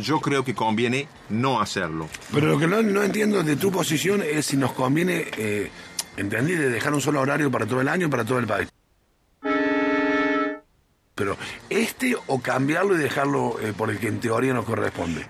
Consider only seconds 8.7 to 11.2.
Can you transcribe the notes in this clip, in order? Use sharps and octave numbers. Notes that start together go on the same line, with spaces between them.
G#3 C#4 D4 A4